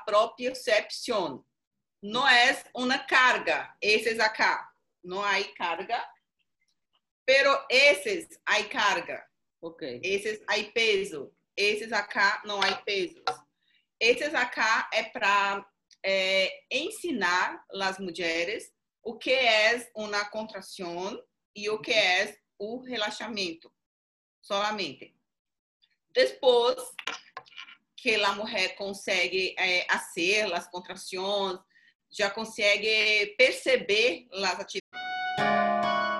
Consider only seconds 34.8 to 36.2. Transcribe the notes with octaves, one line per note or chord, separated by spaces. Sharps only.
F#5
G#3 F4 D5
E4 C#6 F#6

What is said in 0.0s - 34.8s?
propiocepción. No es una carga, ese es acá. No hay carga, pero ese hay carga. Ok. Ese hay peso. Esse acá não há pesos. Esses acá é para é, ensinar as mulheres o que é uma contração e o que é o relaxamento, solamente. Depois que a mulher consegue é, fazer as contrações, já consegue perceber as